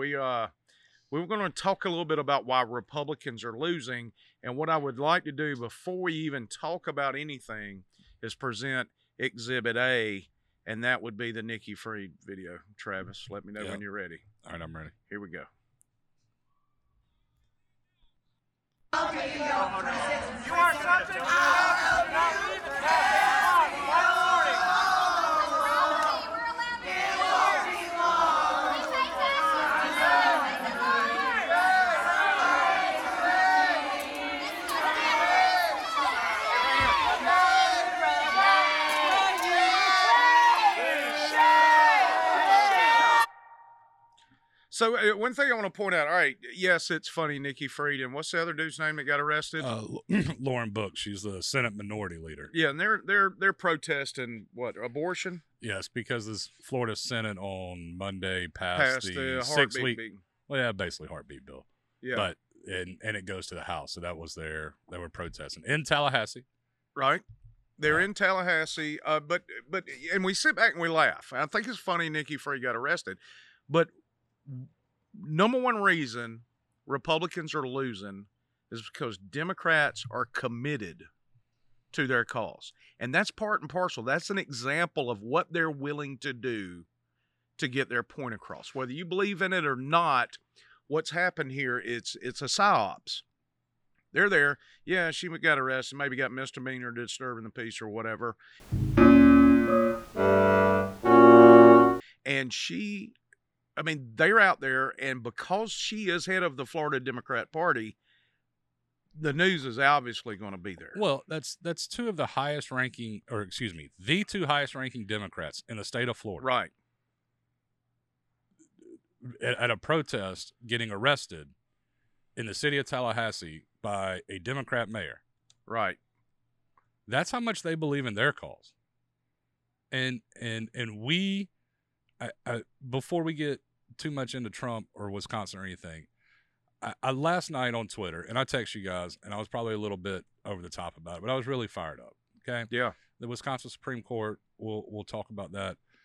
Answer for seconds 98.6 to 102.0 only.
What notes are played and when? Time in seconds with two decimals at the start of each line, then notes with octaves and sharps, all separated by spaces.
98.72 G1 G#2 C3
98.97 D2 A#2 C#4
99.66 A#3 C#5 D#6
100.16 G2 G3 A3
101.04 A#2 C#4 F#4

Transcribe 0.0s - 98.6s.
We uh we were going to talk a little bit about why Republicans are losing, and what I would like to do before we even talk about anything is present Exhibit A, and that would be the Nikki Fried video. Travis, let me know Yeah. when you're ready. All right, I'm ready. Here we go. You are subject to now leave So uh, one thing I want to point out. All right, yes, it's funny, Nikki Fried, and what's the other dude's name that got arrested? Uh, Lauren Book, she's the Senate Minority Leader. Yeah, and they're they're they're protesting what abortion Yes, because this Florida Senate on Monday passed, past the, the six heartbeat week, well, yeah, basically heartbeat bill. Yeah, but and and it goes to the House. So that was their they were protesting in Tallahassee. right. They're in Tallahassee, uh, but but and we sit back and we laugh. I think it's funny Nikki Free got arrested, but number one reason Republicans are losing is because Democrats are committed to their cause, and that's part and parcel. That's an example of what they're willing to do to get their point across. Whether you believe in it or not, what's happened here, it's it's a psyops. They're there. Yeah, she got arrested, maybe got misdemeanor disturbing the peace or whatever.